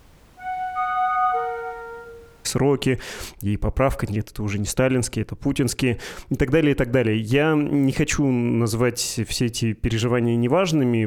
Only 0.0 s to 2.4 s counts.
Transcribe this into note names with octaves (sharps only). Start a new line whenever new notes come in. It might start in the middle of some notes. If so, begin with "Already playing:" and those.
F#5
D#6
A#4